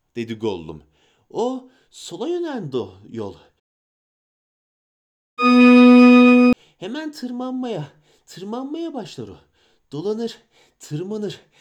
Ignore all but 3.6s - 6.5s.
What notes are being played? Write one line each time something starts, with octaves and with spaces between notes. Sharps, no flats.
B3 D#6